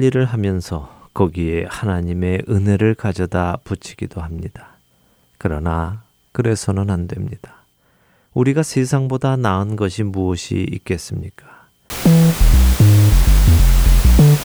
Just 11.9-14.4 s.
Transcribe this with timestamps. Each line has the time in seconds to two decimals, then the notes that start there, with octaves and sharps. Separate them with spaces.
12.05 E3
12.41 D#1
12.53 B1
12.80 G#2
13.12 F1
13.27 G1
13.47 E2
13.59 F1
13.86 F1
14.05 A#1
14.19 D3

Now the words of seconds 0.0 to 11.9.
일을 하면서 거기에 하나님의 은혜를 가져다 붙이기도 합니다. 그러나 그래서는 안 됩니다. 우리가 세상보다 나은 것이 무엇이 있겠습니까?